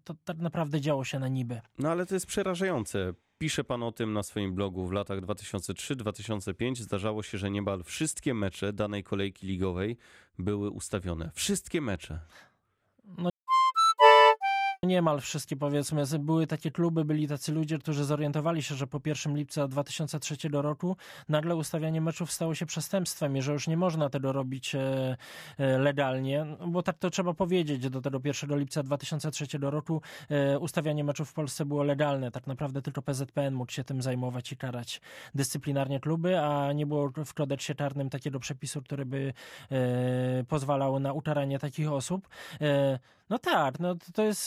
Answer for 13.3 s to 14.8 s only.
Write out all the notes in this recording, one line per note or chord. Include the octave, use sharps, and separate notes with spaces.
C6
E6
A4 D5 A5 B5
G5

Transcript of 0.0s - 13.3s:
to tak naprawdę działo się na niby. No ale to jest przerażające. Pisze pan o tym na swoim blogu. W latach 2003-2005 zdarzało się, że niemal wszystkie mecze danej kolejki ligowej były ustawione. Wszystkie mecze no